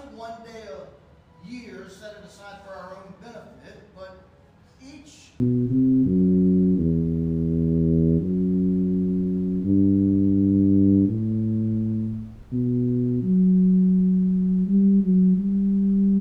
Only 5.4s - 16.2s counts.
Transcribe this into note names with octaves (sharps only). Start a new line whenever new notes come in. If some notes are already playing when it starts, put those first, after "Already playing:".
Already playing: B2
C3
F#2
E2
F#2
G2
A2
B2
F#3
G3
F#3
G3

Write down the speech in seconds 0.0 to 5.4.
one day a year set it aside for our own benefit, but each